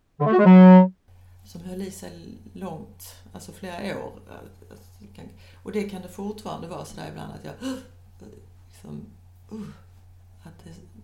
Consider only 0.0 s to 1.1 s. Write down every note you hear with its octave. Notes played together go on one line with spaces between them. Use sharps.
D3
A3
F#4
G#3
F#3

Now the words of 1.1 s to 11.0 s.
Som höll i sig långt, alltså flera år. Alltså, Och det kan det fortfarande vara sådär ibland att jag liksom, uh, att det,